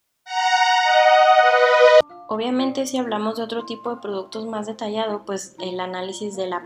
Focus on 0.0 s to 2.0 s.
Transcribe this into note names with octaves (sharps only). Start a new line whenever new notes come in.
F#5 A#5
D#5 F#5
B4 D#5